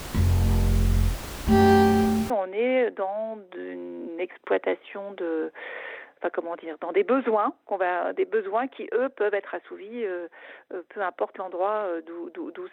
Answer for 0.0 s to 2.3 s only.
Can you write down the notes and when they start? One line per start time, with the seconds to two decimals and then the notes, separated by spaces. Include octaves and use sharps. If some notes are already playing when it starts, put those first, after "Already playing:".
0.14 F1
1.47 F#2 A3 G4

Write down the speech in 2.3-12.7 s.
on est dans une exploitation de comment dire, dans des besoins qu'on va, des besoins qui eux peuvent être assouvis, euh, euh, peu importe l'endroit euh, d'où